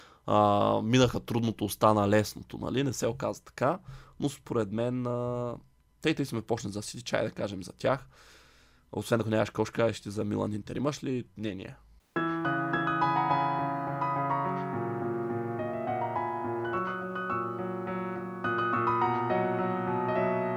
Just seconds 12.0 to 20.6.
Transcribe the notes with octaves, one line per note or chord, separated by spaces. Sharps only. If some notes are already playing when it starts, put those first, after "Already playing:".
E3 E6 G#6
C#3 D#6 F#6
E3 E6 G#6
D#6 F#6
C#3 G#5 B5
F#5 A#5
C#3 G#5 B5
C#3
C#3
B5 D#6
C#3
A#5 C#6
F#3
A#2
A#2
A#2
A#2 D#5
E5
A#2 D#5 F#5
F#5 A#5
A#2 G#5 B5
A#2
F#6
F#3 C#6 E6
D#6 F#6
F#3
D#6 F#6
A#2 C#6 E6
F#3
F#3
F#3
A#2 D#6 F#6
D#6 F#6
A#2 C#6 E6
B5 D#6
B2 F#5 A#5
F#3 D#5 F#5
F#3
B2
D#5
F#3 E5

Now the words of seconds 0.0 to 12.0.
а, минаха трудното, остана лесното, нали, не се оказа така, но според мен а, те, те сме почнат за Сити, чай да кажем за тях. Освен ако нямаш какво ще за Милан Интер, имаш ли мнение